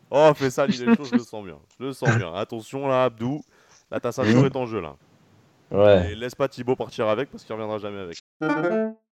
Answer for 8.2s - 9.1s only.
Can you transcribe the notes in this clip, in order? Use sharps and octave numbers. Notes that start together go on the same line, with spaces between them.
D#3
D4
D#3
F3
A3